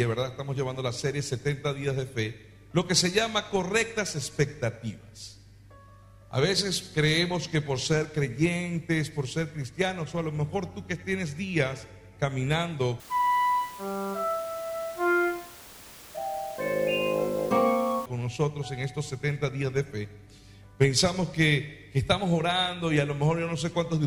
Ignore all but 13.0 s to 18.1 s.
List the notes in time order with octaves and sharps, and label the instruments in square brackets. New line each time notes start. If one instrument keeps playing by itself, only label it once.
[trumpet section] B5
G3
E5
F4
[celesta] D#5 E5 G5
[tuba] G#1 [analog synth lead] C5 [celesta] C#5 A6 C#7
[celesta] D#7 F7
B4
[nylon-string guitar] A#3 C4 [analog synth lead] C#6 [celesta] D6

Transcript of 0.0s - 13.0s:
¿verdad? Estamos llevando la serie 70 días de fe, lo que se llama correctas expectativas. A veces creemos que por ser creyentes, por ser cristianos, o a lo mejor tú que tienes días caminando